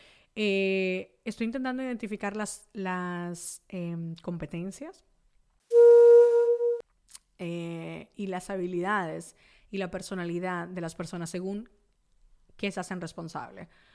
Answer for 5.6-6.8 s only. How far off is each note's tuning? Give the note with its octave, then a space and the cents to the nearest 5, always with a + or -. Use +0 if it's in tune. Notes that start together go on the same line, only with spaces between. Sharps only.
A#4 +25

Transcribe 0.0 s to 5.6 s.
Eh, estoy intentando identificar las, las em, competencias